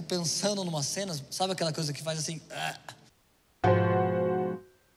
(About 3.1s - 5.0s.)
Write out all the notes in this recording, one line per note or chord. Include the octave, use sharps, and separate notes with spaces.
G#2 B2 F3 F#4 C5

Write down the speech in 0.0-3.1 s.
pensando numa cena, sabe aquela coisa que faz assim, ah,